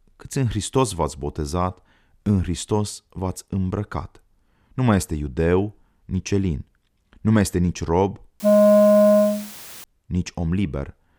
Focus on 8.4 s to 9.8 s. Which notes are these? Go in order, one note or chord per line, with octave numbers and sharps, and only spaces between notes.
G#3